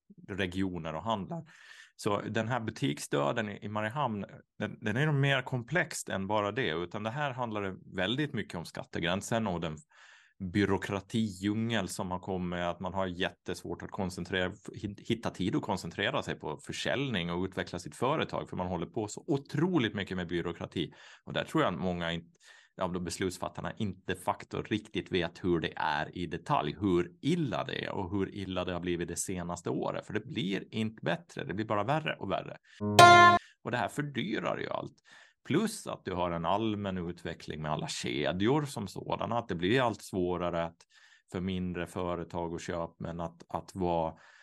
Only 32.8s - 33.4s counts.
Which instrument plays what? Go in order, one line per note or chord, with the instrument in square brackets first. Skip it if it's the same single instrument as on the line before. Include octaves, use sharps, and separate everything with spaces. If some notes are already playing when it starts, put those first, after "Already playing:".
Already playing: [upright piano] G#2
[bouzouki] F4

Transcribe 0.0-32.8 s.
regioner och handlar. Så den här butiksdöden i Mariehamn, den, den är nog mer komplext än bara det, utan det här handlar väldigt mycket om skattegränsen och den byråkratidjungel som har kommit, att man har jättesvårt att koncentrera, hitta tid att koncentrera sig på försäljning och utveckla sitt företag, för man håller på så otroligt mycket med byråkrati. Och där tror jag att många inte av de beslutsfattarna inte faktor riktigt vet hur det är i detalj, hur illa det är och hur illa det har blivit det senaste året. För det blir inte bättre, det blir bara värre och värre.